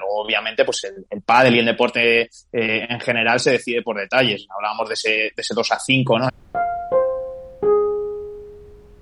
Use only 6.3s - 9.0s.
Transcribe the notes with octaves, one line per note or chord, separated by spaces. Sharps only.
F5
C5
G#4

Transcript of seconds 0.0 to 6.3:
Luego, obviamente, pues el, el y el deporte eh, en general se decide por detalles. Hablábamos de ese, de ese 2 a 5 ¿no?